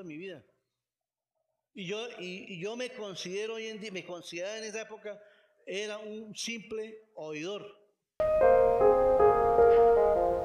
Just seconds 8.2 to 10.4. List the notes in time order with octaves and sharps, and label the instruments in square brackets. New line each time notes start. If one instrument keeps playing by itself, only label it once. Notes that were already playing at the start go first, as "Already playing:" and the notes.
Already playing: [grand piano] D#5
[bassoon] A#3 [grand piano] C5
[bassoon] C4 [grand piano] G#4
[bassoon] A#3 [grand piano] G#4
[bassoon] A#3 [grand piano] A#4
[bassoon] A#3
G#3
F3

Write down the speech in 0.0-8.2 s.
en mi vida. Y yo, y, yo me considero hoy en día, me consideraba en esa época, era un simple oidor,